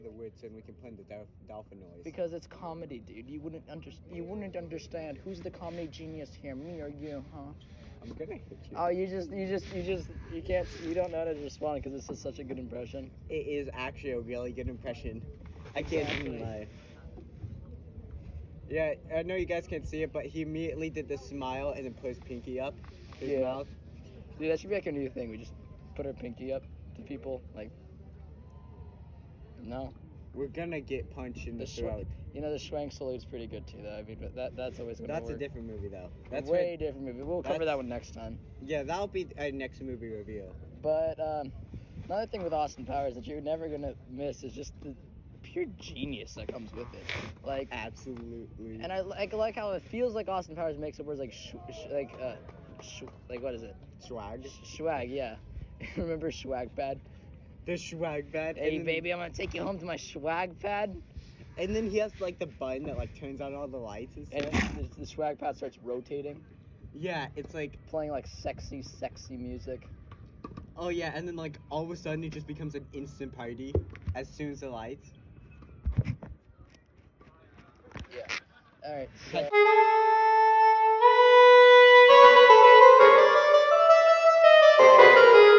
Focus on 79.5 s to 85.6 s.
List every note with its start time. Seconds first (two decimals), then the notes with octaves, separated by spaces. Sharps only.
79.53 G#4
79.65 A4
81.01 B4
82.09 C#5
82.23 B4
82.36 B4
82.50 A4
82.63 B4
82.81 C5
83.00 G#4 A#4 C#5
83.17 D5
83.35 D5
83.54 D5
83.71 E5
83.89 E5
84.08 E5
84.25 E5
84.44 D#5
84.62 D5
84.79 G4 A4 C5
84.98 F#4 G#4 B4
85.16 A#4
85.34 G#4